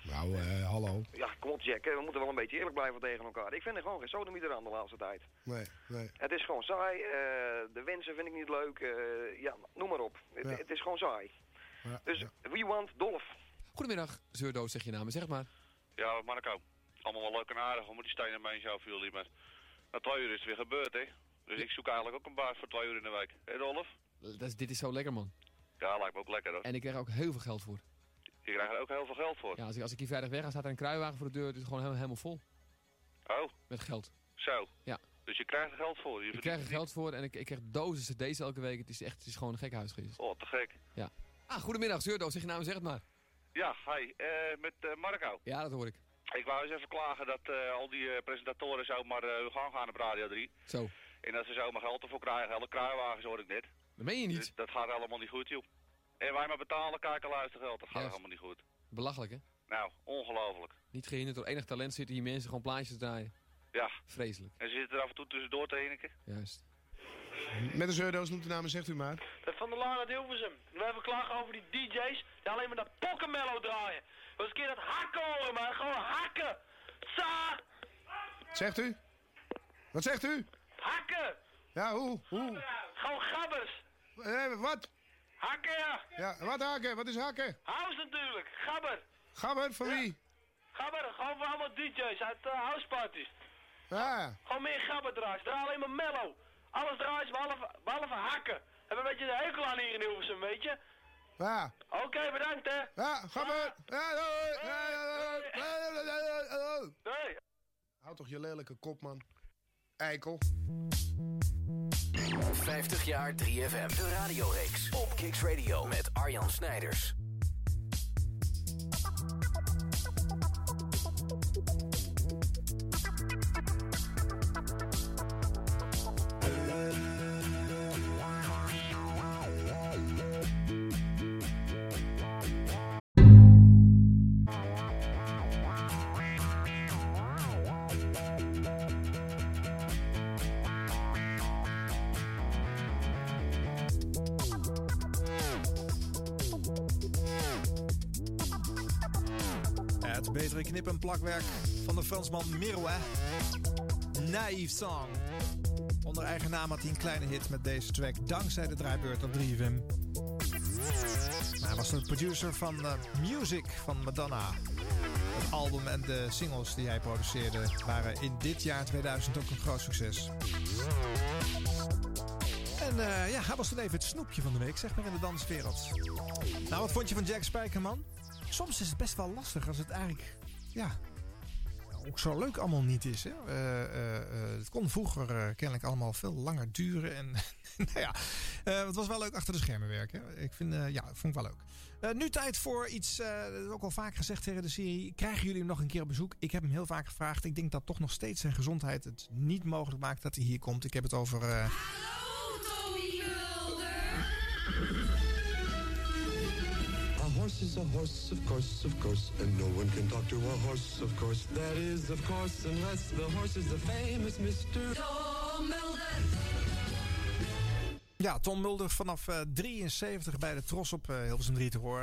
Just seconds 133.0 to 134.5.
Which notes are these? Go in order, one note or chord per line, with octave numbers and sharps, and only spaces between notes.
G#1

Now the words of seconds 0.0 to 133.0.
Nou, eh, hallo. Ja, kom op Jack, hè. we moeten wel een beetje eerlijk blijven tegen elkaar. Ik vind er gewoon geen sodomieter aan de laatste tijd. Nee, nee. Het is gewoon saai, eh, de wensen vind ik niet leuk, eh, ja, noem maar op. Het, Ja. het is gewoon saai. Ja, dus we want Dolph. Goedemiddag, Zeurdoos zeg je namen, zeg maar. Ja, Marco. Allemaal wel leuk en aardig om die stenen bij jou voor jullie. Maar na twee uur is het weer gebeurd, hè. Dus ik zoek eigenlijk ook een baas voor twee uur in de week. Hé, Dolph? Dat is, dit is zo lekker, man. Ja, lijkt me ook lekker, hoor. En ik krijg er ook heel veel geld voor. Je krijgt er ook heel veel geld voor. Ja, als ik, als ik hier vrijdag weg ga, staat er een kruiwagen voor de deur. Het is gewoon helemaal, helemaal vol. Oh, Met geld. zo. Ja. Dus je krijgt er geld voor. Je Ik krijg er geld voor en ik, ik krijg dozen cd's elke week. Het is echt het is gewoon een gek huis geweest. Oh, te gek. Ja. Ah, goedemiddag, Zeurdoos. Zeg je naam, zeg het maar. Ja, hi. eh, met eh, Marco. Ja, dat hoor ik. Ik wou eens even klagen dat eh, al die presentatoren zomaar uh, gaan gaan op Radio 3. Zo. En dat ze zomaar geld ervoor krijgen. Alle kruiwagens hoor ik net. Dat meen je niet. Dus dat gaat helemaal niet goed, joh. En wij maar betalen, kijken, luisteren geld. Dat gaat Ja. helemaal niet goed. Belachelijk, hè? Nou, ongelooflijk. Niet gehinderd door enig talent zitten hier mensen gewoon plaatjes te draaien. Ja. Vreselijk. En ze zitten er af en toe tussendoor te hinniken. Juist. Met de zeurdoos noemt de naam en zegt u maar. Dat van de Laan uit Hilversum. We hebben klagen over die DJ's die alleen maar dat pokkenmello draaien. We eens een keer dat hakken horen, man. Gewoon hakken. Tsa! Zegt u? Wat zegt u? Hakken! Ja, hoe? hoe? Gewoon gabbers. Eh, wat? Hakken, ja. Ja, wat hakken? Wat is hakken? House natuurlijk. Gabber. Gabber, van wie? Gabber. Gewoon voor allemaal DJ's uit uh, houseparties. Ja. Gewoon meer gabber draaien. Ze draaien alleen maar mellow. Alles draaien behalve, behalve hakken. Hebben een beetje de hekel aan hier in Hilversum, weet je. Ja. Oké, bedankt hè. Ja, gabber. Ja, doei. Ja, ja, doei. Nee. Houd toch je lelijke kop, man. Eikel. 50 jaar 3FM. De radioreeks op Kicks Radio met Arjan Snijders.